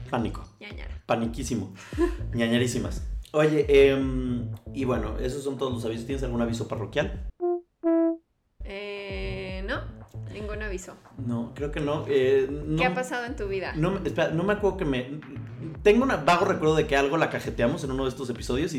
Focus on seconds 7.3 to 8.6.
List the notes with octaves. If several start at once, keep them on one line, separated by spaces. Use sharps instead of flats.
F4
E4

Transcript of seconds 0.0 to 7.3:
pánico. Ñañara. Paniquísimo. Ñañarísimas. Oye, em, y bueno, esos son todos los avisos. ¿Tienes algún aviso parroquial?